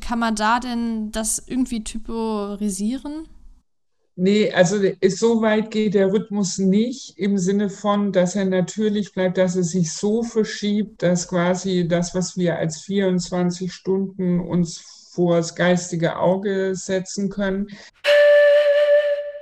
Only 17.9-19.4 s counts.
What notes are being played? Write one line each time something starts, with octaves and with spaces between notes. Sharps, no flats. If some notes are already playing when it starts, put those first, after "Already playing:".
D5